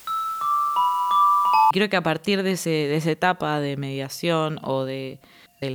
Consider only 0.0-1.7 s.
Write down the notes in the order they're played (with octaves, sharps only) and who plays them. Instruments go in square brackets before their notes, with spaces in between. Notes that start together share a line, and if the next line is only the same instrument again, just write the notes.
[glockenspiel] E6
D6
B5
D6
B5
A5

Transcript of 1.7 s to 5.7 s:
creo que a partir de, de esa etapa de mediación o de, del